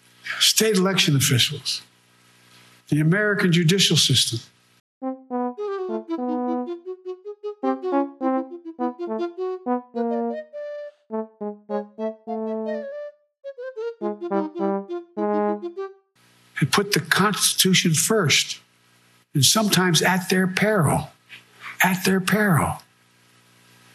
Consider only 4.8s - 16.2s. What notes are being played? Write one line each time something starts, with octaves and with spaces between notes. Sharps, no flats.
C4
B3
G#4
G4
F#4
A3 F4
E4
B3
D#4
E4
F4
F#4
F#4
G#4
G#4
C4 G4
F#4
C#4 F4
C4 E4
E4
F4
E4
B3 E4
F4
A3
F4
F#4
B3
A#3 B4
D#5
D5
D5
D#5
D5
A3
G#3
G#3 C#5
A3 E5
A3 F5
E5
D#5
D5
C#5
D5
C#5
B4
C5
A4
A#4
G#3 F4
F4
G3 E4
D#4
F4
G3 E4
F4
G#3 E4
D#4
E4
F4
G4